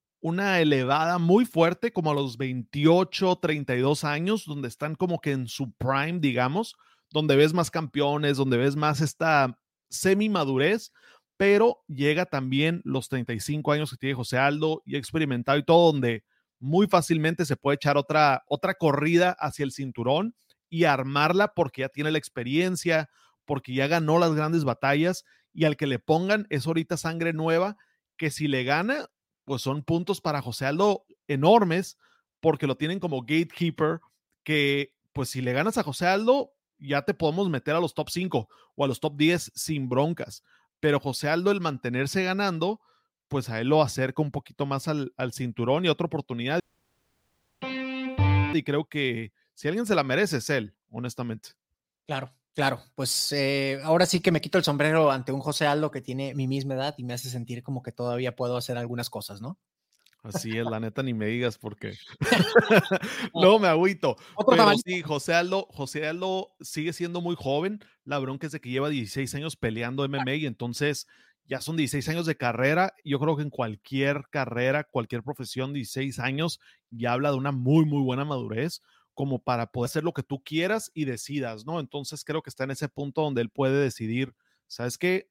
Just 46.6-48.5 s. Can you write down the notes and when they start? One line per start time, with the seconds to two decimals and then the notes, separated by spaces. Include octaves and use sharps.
47.63 C4
48.18 G2 D3 D4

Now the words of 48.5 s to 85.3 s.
Y creo que si alguien se la merece es él, honestamente. Claro, Claro, pues eh, ahora sí que me quito el sombrero ante un José Aldo que tiene mi misma edad y me hace sentir como que todavía puedo hacer algunas cosas, ¿no? Así es, la neta, ni me digas porque no me agüito. Pero sí, José Aldo, José Aldo sigue siendo muy joven. La bronca es de que lleva 16 años peleando MMA y entonces ya son 16 años de carrera. Yo creo que en cualquier carrera, cualquier profesión, 16 años ya habla de una muy, muy buena madurez como para poder hacer lo que tú quieras y decidas, ¿no? Entonces creo que está en ese punto donde él puede decidir, ¿sabes qué?